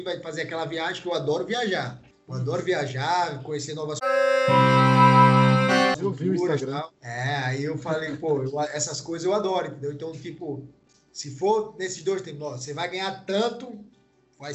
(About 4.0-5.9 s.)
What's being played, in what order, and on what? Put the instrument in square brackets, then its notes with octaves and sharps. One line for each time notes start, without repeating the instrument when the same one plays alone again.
[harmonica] C4 [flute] C#5
[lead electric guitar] C3 G3 [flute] B5
[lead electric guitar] C4 [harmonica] F#4 G4 [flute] D5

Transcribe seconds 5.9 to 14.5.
eu culturas e tal. É, aí eu falei, pô, eu, essas coisas eu adoro, entendeu? Então, tipo, se for nesses dois tempos, você vai ganhar tanto vai